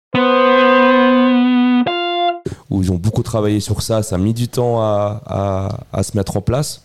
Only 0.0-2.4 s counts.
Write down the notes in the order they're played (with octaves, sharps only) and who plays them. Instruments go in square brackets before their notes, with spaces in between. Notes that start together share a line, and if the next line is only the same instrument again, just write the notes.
[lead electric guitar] B3 [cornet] C5
[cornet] F4 [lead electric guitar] F5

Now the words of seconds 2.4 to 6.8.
où ils ont beaucoup travaillé sur ça. Ça a mis du temps à, à, à se mettre en place.